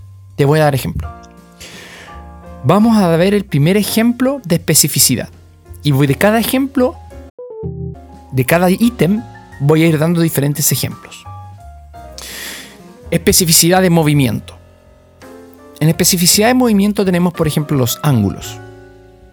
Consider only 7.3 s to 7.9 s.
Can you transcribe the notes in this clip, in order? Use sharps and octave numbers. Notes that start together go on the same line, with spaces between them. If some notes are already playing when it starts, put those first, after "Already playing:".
B4
A4
E2 C3 E3 G4